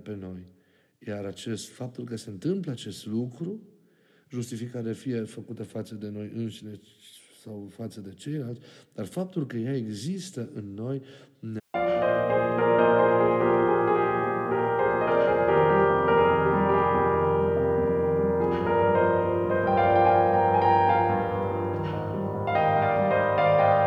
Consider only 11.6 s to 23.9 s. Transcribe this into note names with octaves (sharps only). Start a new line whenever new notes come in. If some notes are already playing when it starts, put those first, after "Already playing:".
F3 D5 F5
A#2
C5 D#5
A#2
G#4 C5
F3
F3 A#4 D5
A#2 C5 D#5
A#2 G#4 C5
F3 G#4
F3 G4 A#4
A#2
G#4
A#2 G#4
G4
F3
F3
A#2
G4 A#4
A#2
G#4 C5
F3
D#5
C3 A#4 D5
F2 G#4 C5
D#3 G4 A#4
G3 G4
C3
F2 A#4
G#4
D#3
G4
G3
G4
C3 G#4
F2
D#3
G3
C3
F2
D#3
G3
F3 G#4
G2
A#4 D5
G2
C5 D#5
F3
F3
G2
C5 D#5
G2 G5
D5 F5
F3
G5
F3 F5 G#5
G2
G5 A#5
G2
G#5
G5 A#5
F3
F3 F5 G#5
G2
G2
F3
D#3
G#2
G3
G#2
F5
D#3 D#5 G5
G#2
D5 F5
G3
C5 D#5
G#2
D#3 D5 F5
G#2 D#5 G5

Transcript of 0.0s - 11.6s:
pe noi. Iar acest faptul că se întâmplă acest lucru, justificare fie făcută față de noi înșine sau față de ceilalți, dar faptul că ea există în noi ne